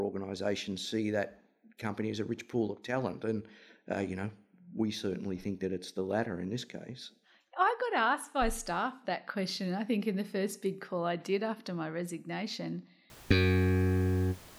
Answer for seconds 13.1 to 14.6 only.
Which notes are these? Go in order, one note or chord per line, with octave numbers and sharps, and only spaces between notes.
F#2